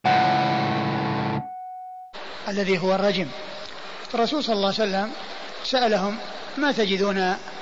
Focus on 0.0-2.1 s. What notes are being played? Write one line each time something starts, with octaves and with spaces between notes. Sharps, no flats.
C#2 A2 F#5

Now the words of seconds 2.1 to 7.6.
الذي هو الرجم. الرسول صلى الله عليه وسلم سألهم ما تجدون